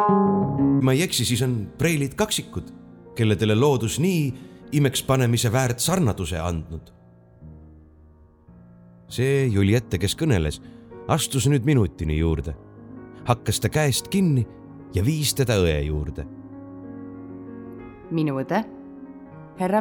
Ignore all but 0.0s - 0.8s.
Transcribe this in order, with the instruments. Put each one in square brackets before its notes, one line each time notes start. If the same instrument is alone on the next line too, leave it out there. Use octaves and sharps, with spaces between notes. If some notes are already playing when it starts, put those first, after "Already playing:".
Already playing: [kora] G#3
[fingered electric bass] G3
G#1
C#2
C#3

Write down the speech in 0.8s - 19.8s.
ma ei eksi, siis on Preilid kaksikud, kelledele loodus nii imekspanemise väärt sarnaduse andnud. see Juliette, kes kõneles, astus nüüd minutini juurde, hakkas ta käest kinni ja viis teda õe juurde. minu õde, härra